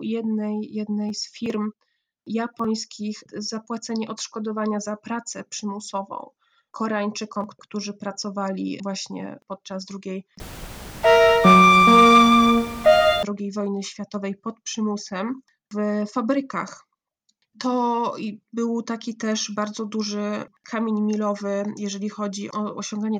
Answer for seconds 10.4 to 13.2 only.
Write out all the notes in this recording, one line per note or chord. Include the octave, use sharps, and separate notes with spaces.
A#4 E5
F#3 D6
A#3
D#5 F5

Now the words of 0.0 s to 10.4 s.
jednej, jednej z firm japońskich zapłacenie odszkodowania za pracę przymusową. Koreańczykom, którzy pracowali właśnie podczas II,